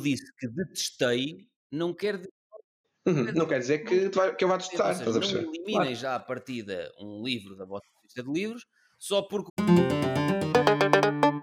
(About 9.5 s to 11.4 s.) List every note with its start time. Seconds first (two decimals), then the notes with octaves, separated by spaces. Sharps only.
9.58 G#3
9.67 F3
9.76 C3
9.90 D3
10.02 C3
10.15 D3
10.28 G3
10.41 D#3
10.55 D3 B3
10.67 G#3
10.81 G3
10.93 G3
11.03 G#3
11.23 D4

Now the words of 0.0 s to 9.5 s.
disse que detestei, não quer dizer Uhum, não quer dizer que, vai, que eu vá testar. Não eliminem claro. já a partida um livro da vossa lista de livros só porque